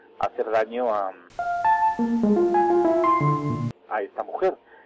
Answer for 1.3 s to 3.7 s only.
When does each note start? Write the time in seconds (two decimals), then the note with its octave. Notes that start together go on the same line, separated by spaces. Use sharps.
1.39 F5
1.65 A5
1.99 A#3
2.23 G#3
2.36 F4
2.54 G#5
2.70 F4
2.85 E4
3.04 C6
3.21 D3
3.50 A#2